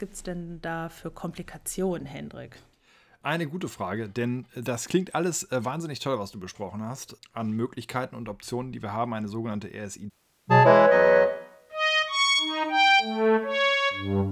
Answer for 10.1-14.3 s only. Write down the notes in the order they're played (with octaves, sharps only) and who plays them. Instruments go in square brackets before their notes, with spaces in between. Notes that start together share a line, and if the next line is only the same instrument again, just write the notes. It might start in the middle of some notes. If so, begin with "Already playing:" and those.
[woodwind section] B2 F#3 [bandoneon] G#4 A5
[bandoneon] E3 G#3 E4 [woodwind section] B4 C#5
[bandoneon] E2 F#3 D#5
[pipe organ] D#5
C#6
D#4
G5
A3
C#5
G2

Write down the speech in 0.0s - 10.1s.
gibt es denn da für Komplikationen, Hendrik? Eine gute Frage, denn das klingt alles äh, wahnsinnig toll, was du besprochen hast, an Möglichkeiten und Optionen, die wir haben, eine sogenannte RSI